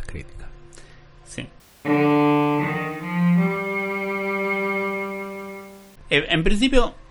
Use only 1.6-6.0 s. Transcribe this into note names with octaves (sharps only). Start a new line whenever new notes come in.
D3
D#3
F3
G3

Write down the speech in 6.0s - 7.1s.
Eh, en principio,